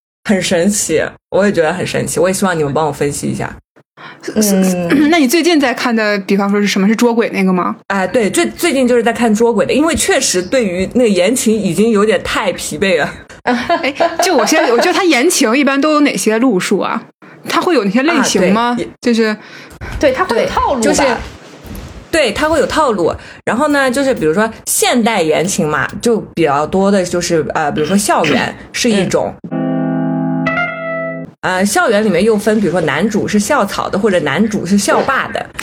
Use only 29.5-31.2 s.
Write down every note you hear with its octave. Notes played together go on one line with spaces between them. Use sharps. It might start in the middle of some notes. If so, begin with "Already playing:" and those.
Already playing: E3 G#3 C4
E5
F5
E5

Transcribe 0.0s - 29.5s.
很神奇，我也觉得很神奇。我也希望你们帮我分析一下。嗯， 那你最近在看的，比方说是什么是捉鬼那个吗？哎，对，最最近就是在看捉鬼的，因为确实对于那个言情已经有点太疲惫了。哎，就我现在，我觉得他言情一般都有哪些路数啊？他会有那些类型吗？就是，对他会有套路就是，对他会有套路。然后呢，就是比如说现代言情嘛，就比较多的就是呃，比如说校园是一种。